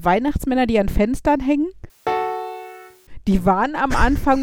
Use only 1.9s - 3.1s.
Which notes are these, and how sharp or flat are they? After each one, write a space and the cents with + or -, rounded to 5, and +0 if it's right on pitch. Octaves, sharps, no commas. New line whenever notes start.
F#4 +0 A4 +0